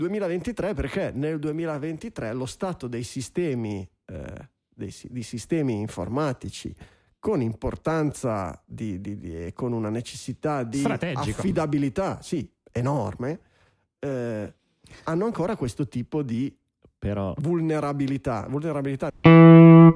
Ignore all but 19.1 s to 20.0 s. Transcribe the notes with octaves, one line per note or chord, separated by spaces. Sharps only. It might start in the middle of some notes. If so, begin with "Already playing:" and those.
E3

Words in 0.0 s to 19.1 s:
2023 perché nel 2023 lo stato dei sistemi, eh, dei di sistemi informatici con importanza di, di- di- e con una necessità di Strategico. affidabilità sì, enorme, eh, hanno ancora questo tipo di però vulnerabilità, vulnerabilità